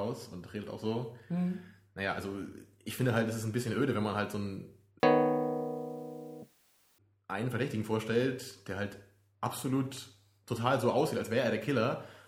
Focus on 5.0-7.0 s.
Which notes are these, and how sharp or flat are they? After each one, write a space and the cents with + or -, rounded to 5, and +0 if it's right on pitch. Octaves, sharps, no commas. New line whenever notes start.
D#3 -5 B3 +0 C#5 +0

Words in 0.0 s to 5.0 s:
aus und redet auch so. Naja, also ich finde halt, es ist ein bisschen öde, wenn man halt so einen,